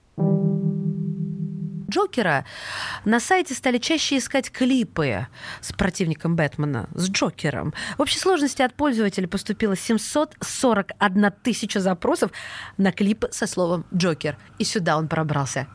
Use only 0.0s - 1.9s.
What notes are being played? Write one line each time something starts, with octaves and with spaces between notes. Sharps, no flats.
D#3 E3 G3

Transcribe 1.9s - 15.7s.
Джокера на сайте стали чаще искать клипы с противником Бэтмена, с Джокером. В общей сложности от пользователей поступило 741 тысяча запросов на клипы со словом Джокер. И сюда он пробрался.